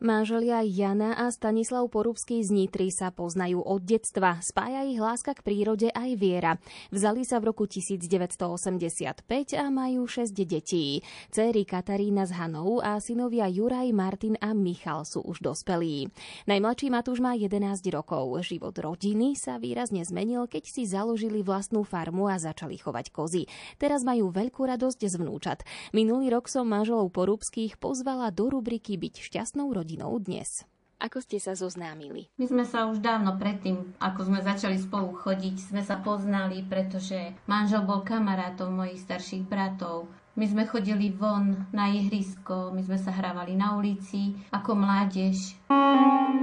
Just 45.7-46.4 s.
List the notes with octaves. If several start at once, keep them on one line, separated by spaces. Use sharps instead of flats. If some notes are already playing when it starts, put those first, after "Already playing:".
Already playing: C#4
C4